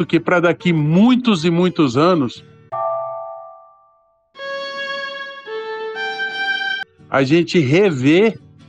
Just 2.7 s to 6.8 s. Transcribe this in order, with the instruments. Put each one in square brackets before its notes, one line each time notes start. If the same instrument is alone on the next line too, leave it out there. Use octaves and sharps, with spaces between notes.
[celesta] E5 F#5 G5 A5 D6
[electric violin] C#5
A4
G5
G5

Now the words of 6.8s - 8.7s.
a gente rever